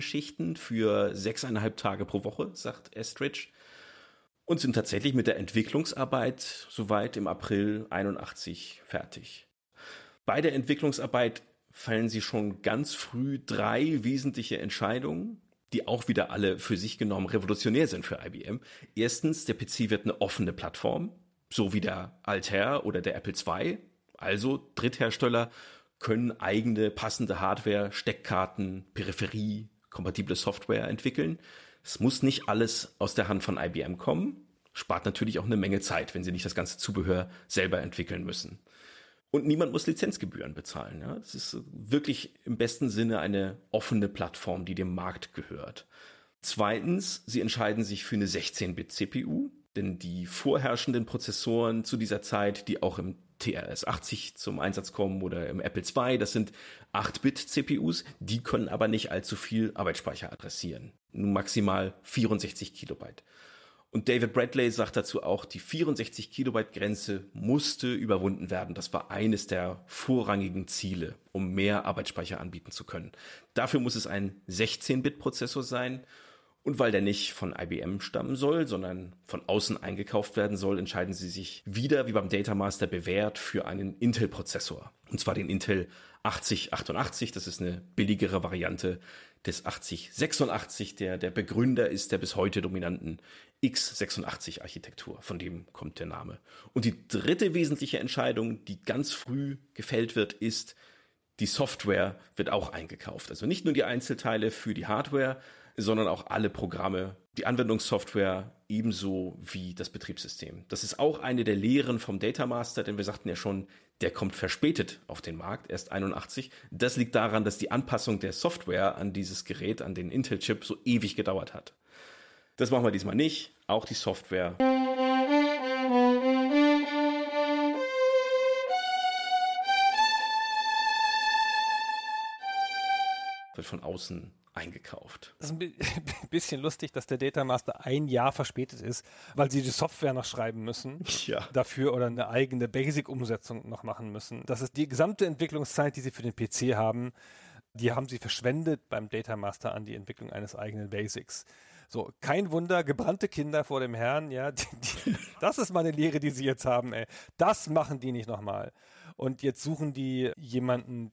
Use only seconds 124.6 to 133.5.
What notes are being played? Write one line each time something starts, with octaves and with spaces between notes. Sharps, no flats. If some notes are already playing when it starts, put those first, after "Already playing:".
Already playing: C4
C4
D4
C4
B3
C4
D4
D4
D4
C5
F#5
G5
A5
A5
G5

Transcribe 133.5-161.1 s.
wird von außen eingekauft. Das ist ein bisschen lustig, dass der Data Master ein Jahr verspätet ist, weil sie die Software noch schreiben müssen ja. dafür oder eine eigene Basic-Umsetzung noch machen müssen. Das ist die gesamte Entwicklungszeit, die sie für den PC haben, die haben sie verschwendet beim Data Master an die Entwicklung eines eigenen Basics. So, kein Wunder, gebrannte Kinder vor dem Herrn, ja, die, die, das ist mal eine Lehre, die sie jetzt haben, ey. Das machen die nicht nochmal. Und jetzt suchen die jemanden,